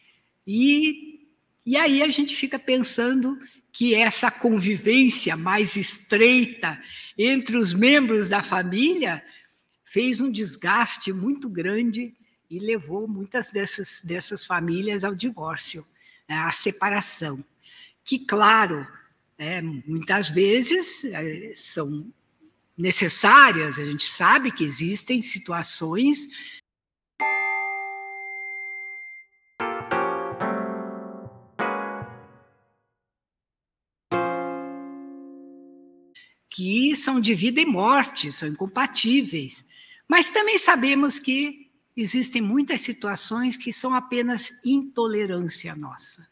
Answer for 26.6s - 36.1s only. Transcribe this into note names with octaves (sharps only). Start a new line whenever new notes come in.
G4 D#5 A5 C7
A#3 F4 G4 A4
F3 A#3 C#4 F#4 G4
F#3 G3 A3 C4
G#3 A#3 C#4 F#4 G#4 B4
F3 C#4 C5